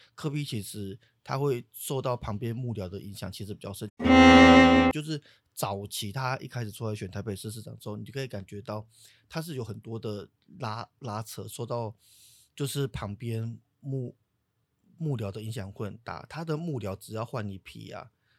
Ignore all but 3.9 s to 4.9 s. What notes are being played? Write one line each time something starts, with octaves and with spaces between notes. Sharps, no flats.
E2 C4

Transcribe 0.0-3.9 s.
科比其实他会受到旁边幕僚的影响，其实比较深。